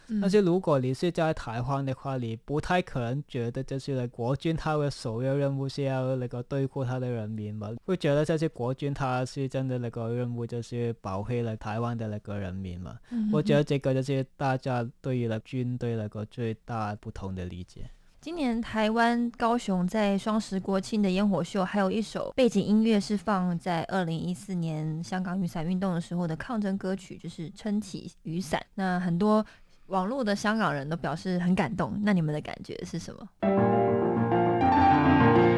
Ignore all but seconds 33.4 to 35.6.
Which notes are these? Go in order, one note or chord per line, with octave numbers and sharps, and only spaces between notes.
G3 E5
A#2
G3 F5
A#2
F3
A#2
F3 F5
F3
F2 G5
A5
F2 G5
D3
F2
A#2
F3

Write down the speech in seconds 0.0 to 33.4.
但是如果你是在台湾的话，你不太可能觉得就是那国军他的首要任务是要那个对付他的人民吧？会觉得这些国军他是真的那个任务就是保。保护了台湾的那个人民嘛，我觉得这个就是大家对于了军队那个最大不同的理解。今年台湾高雄在双十国庆的烟火秀，还有一首背景音乐是放在二零一四年香港雨伞运动的时候的抗争歌曲，就是撑起雨伞。那很多网络的香港人都表示很感动， 那你们的感觉是什么？